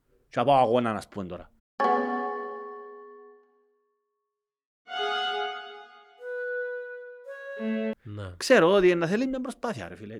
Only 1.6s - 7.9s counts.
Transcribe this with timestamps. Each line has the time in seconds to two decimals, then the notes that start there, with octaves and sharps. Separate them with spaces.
1.80 B3 C#4 G#4 C#6 A6
4.90 G#4 F5 F#5
6.19 B4
7.26 C#5
7.58 A3